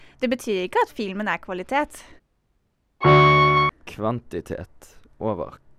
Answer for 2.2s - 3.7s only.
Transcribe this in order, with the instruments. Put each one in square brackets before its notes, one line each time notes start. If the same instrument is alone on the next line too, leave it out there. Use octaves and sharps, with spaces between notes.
[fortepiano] D2 F#4 [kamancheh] C#6